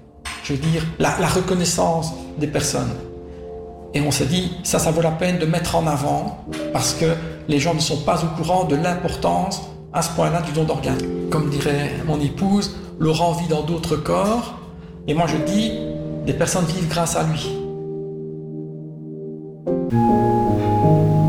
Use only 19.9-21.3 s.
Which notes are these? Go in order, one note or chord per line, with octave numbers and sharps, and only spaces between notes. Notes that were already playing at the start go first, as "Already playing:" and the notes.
Already playing: A#2 G#5
G#3
G#2
D#3 G#3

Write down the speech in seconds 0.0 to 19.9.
je veux dire, la, la reconnaissance des personnes. Et on s'est dit, ça, ça vaut la peine de mettre en avant parce que les gens ne sont pas au courant de l'importance à ce point-là du don d'organes. Comme dirait mon épouse, Laurent vit dans d'autres corps. Et moi, je dis, des personnes vivent grâce à lui.